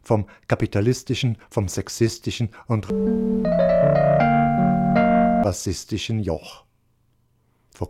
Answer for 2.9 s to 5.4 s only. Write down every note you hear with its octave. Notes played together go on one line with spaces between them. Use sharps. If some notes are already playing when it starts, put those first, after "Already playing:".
Already playing: G3 A4
A#3
F3 D#5
E5
C#5 D#5
D5 E5
D3
D#5 F5
A#3 F5 G5
F#3
A#3 D#5 F5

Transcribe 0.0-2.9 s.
vom kapitalistischen, vom sexistischen und